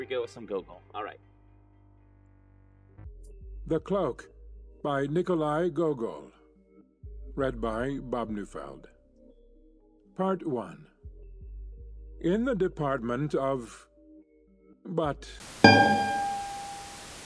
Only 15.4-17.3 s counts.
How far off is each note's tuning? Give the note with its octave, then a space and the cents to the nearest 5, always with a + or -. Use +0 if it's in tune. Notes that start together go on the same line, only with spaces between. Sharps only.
G5 +35